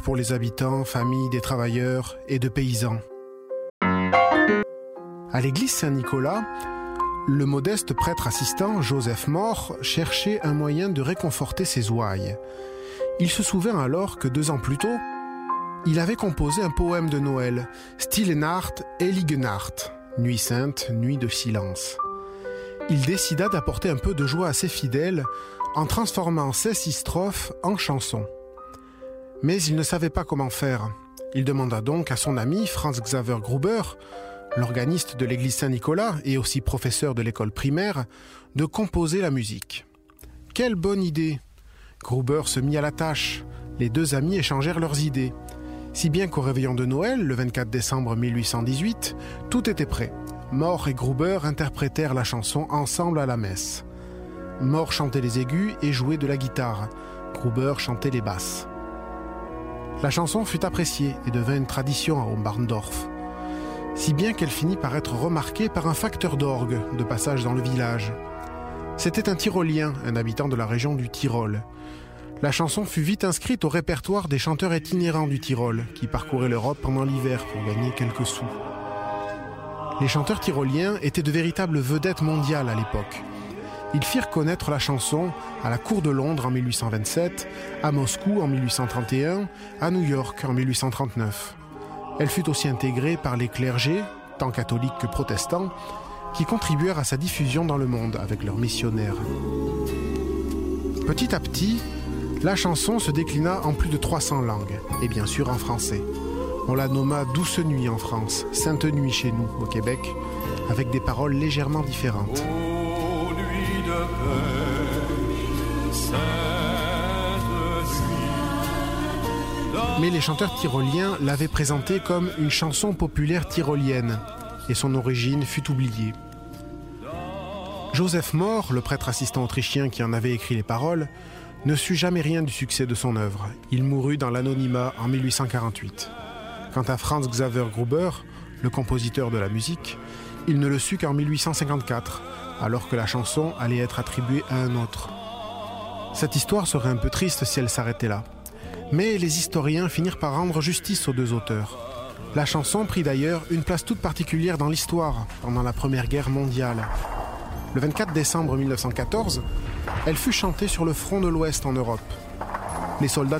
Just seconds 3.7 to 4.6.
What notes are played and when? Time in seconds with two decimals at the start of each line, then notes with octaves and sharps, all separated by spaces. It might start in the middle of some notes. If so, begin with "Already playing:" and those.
3.82 F#2
4.12 C5 F5 G5 C#6 C7
4.31 D#4 F4 A6
4.48 G#3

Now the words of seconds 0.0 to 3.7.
pour les habitants, familles des travailleurs et de paysans.